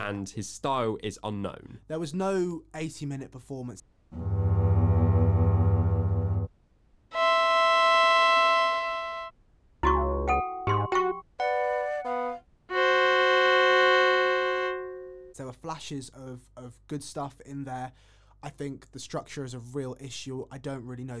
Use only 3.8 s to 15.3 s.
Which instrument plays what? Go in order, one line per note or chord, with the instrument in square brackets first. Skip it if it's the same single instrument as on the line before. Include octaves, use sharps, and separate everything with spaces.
[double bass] E2 G2
[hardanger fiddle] E5 C6
[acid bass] C#2 [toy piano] E4 F#4 C#6
[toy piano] A4 F#5 G5
[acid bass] G#2 [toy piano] G4 C6
[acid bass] F#4 [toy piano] G5 C#6
[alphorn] B4 [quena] D5 [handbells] F#5
[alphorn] B3 [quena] F5
[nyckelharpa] F#4 C5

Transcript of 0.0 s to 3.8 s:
and his style is unknown. There was no 80 minute performance.